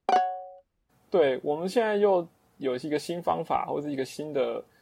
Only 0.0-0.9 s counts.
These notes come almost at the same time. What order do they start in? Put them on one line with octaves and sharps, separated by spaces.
G5 F#5 C#5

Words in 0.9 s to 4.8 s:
对我们现在又有一个新方法，或者一个新的